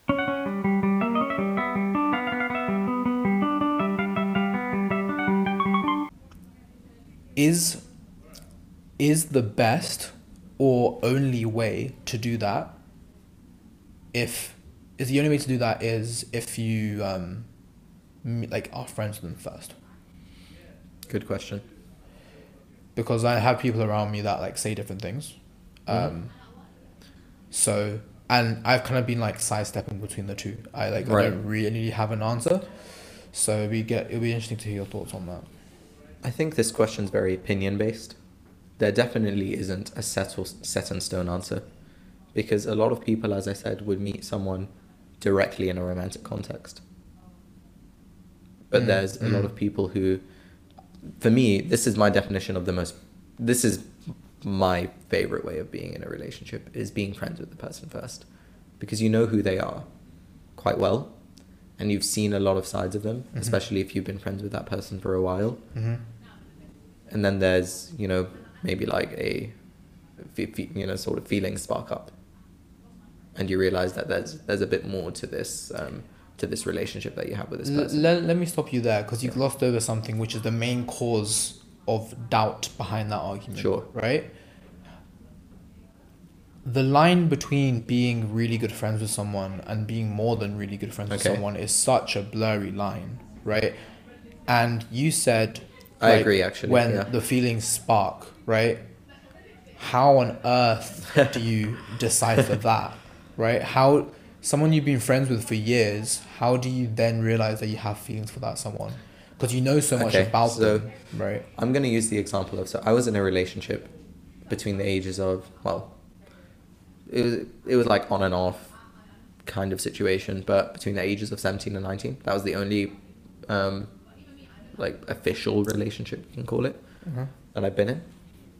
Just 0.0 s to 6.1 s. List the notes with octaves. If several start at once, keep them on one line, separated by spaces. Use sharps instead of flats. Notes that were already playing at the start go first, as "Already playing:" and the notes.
C#4
F#5
C#4
G3
G3
G3
A#3 E5
D#5
C#4
E5
G3
B3 E5
G3
D4
B3 F5
F5
B3
F5
B3 E5
G3
B3
B3
G3
D4
D4
G3 E5
G3 F5
G3 E5
G3 F5
B3
G3
G3 E5
D4
F#5
G3
G3 G5
C#6
G3
C#6
D4 C6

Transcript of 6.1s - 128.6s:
is is the best or only way to do that if is the only way to do that is if you um like are friends with them first Good question. because I have people around me that like say different things. Um, so and I've kind of been like sidestepping between the two. I like I don't really have an answer. So we get it'll be interesting to hear your thoughts on that. I think this question's very opinion based. There definitely isn't a set or set in stone answer because a lot of people, as I said, would meet someone directly in a romantic context. But Mm, there's a lot mm. of people who, for me, this is my definition of the most. This is my favorite way of being in a relationship is being friends with the person first, because you know who they are quite well, and you've seen a lot of sides of them, Mhm. especially if you've been friends with that person for a while hmm and then there's you know maybe like a you know sort of feeling spark up and you realize that there's there's a bit more to this um, to this relationship that you have with this person let, let me stop you there because you've glossed over something which is the main cause of doubt behind that argument. Sure. Right? The line between being really good friends with someone and being more than really good friends with someone is such a blurry line, right? And you said. I agree, actually, When yeah. the feelings spark, right? How on earth do you decipher that, right? How someone you've been friends with for years, how do you then realize that you have feelings for that someone? Because you know so much Okay, about so- them, right? i'm going to use the example of so i was in a relationship between the ages of well it was it was like on and off kind of situation but between the ages of 17 and 19 that was the only um like official relationship you can call it Mhm. that I've been in.